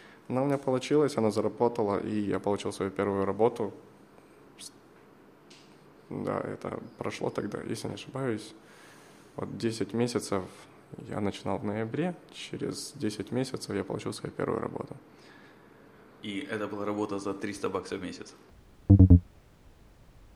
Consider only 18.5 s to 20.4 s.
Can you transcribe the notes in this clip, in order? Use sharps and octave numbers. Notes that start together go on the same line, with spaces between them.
G2
F#2
F2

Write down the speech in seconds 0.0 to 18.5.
Но у меня получилось, оно заработало, и я получил свою первую работу. Да, это прошло тогда, если не ошибаюсь, вот 10 месяцев я начинал в ноябре, через 10 месяцев я получил свою первую работу. И это была работа за 300 баксов в месяц.